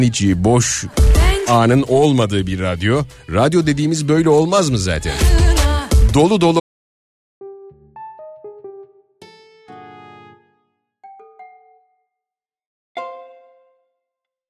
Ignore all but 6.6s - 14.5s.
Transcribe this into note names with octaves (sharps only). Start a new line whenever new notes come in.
G4
D2
A5
D#5
G#4
G4
A4
G2 A#2 D3 F#4 G#4 D#5
G5
A4
F#5
C5 F5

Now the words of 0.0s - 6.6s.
hiç boş anın olmadığı bir radyo. Radyo dediğimiz böyle olmaz mı zaten? Dolu dolu